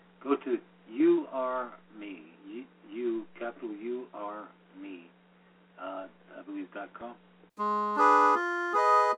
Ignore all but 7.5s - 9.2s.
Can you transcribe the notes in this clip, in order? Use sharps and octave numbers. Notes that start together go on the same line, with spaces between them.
G#3
D4 G#4 B4
F4
G#4 B4 D#5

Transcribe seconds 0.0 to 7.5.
go to you are me. You, you capital U R me. Uh, I believe dot com.